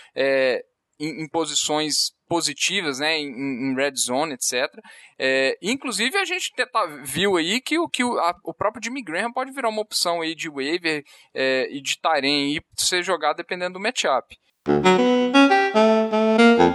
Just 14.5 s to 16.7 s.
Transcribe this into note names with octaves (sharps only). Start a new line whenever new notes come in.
D2
F#3
B3
C#4
G4
A3
A3
A#3
F2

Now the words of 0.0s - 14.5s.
é, em, em posições positivas, né, em, em, red zone, etc. É, inclusive a gente tá, viu aí que, o, que o, a, o próprio Jimmy Graham pode virar uma opção aí de waiver é, e de Taren e ser jogado dependendo do matchup.